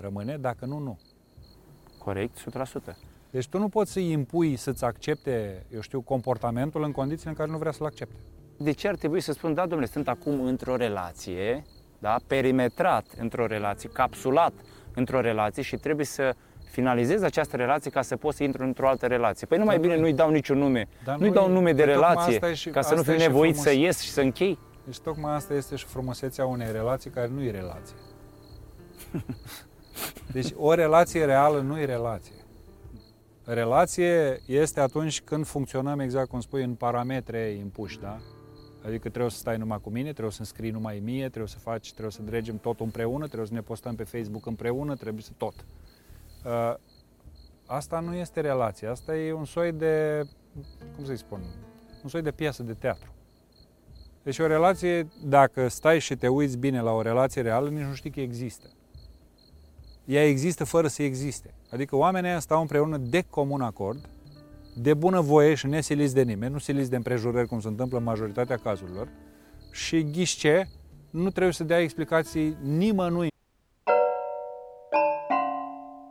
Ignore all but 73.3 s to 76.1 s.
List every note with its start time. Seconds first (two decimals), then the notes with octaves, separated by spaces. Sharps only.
73.87 B4 C#5 D5 F#5 A#5 B5
74.92 D5 A5 B5
75.30 C#4 F5 F#5 B5 C6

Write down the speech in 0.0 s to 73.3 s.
rămâne, dacă nu, nu. Corect, 100%. Deci tu nu poți să-i impui să-ți accepte, eu știu, comportamentul în condițiile în care nu vrea să-l accepte. De ce ar trebui să spun, da, domnule, sunt acum într-o relație, da, perimetrat într-o relație, capsulat într-o relație și trebuie să finalizez această relație ca să pot să intru într-o altă relație. Păi nu mai Dar bine nu- nu-i dau niciun nume, Dar nu-i nu dau e- nume de păi tocmai relație, asta e și- ca să nu asta fiu e și nevoit frumos. să ies și să închei. Deci tocmai asta este și frumusețea unei relații care nu e relație. Deci o relație reală nu e relație. Relație este atunci când funcționăm exact cum spui în parametre impuși, da? Adică trebuie să stai numai cu mine, trebuie să scrii numai mie, trebuie să faci, trebuie să dregem tot împreună, trebuie să ne postăm pe Facebook împreună, trebuie să tot. Uh, Asta nu este relație, asta e un soi de, cum să-i spun, un soi de piesă de teatru. Deci o relație, dacă stai și te uiți bine la o relație reală, nici nu știi că există. Ea există fără să existe. Adică oamenii ăia stau împreună de comun acord, de bună voie și nesiliți de nimeni, nu siliți de împrejurări cum se întâmplă în majoritatea cazurilor și ghiși ce, nu trebuie să dea explicații nimănui